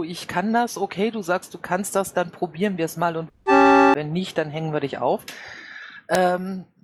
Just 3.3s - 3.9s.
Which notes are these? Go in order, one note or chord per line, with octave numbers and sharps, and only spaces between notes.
C#4 G4 A5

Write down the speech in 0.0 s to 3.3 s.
ich kann das, okay, du sagst, du kannst das, dann probieren wir es mal und